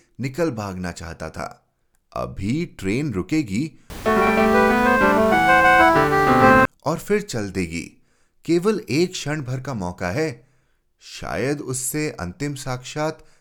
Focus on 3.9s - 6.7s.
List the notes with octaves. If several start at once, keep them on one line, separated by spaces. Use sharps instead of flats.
A3 F#4
G3 G5
A3
A3 G4
B4
B3
C5
G3 D4
A3
E3 F#5
C5
F#5
E4
D3 G4
G4
B2 C4
A2 C5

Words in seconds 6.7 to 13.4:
और फिर चल देगी। केवल एक क्षण भर का मौका है। शायद उससे अंतिम साक्षात